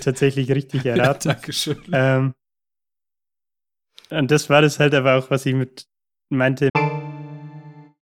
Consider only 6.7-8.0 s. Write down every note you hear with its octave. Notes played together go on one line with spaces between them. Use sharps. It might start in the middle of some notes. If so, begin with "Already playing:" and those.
D3 D#3 A5 C7 D7